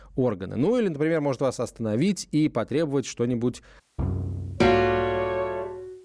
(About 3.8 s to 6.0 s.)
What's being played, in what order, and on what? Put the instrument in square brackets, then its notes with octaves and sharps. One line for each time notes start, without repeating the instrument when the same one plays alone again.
[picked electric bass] C2 F#2
[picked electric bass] B1 G#2 A#3 [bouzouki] G3 A3 F4 [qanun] F#4 [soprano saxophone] C#5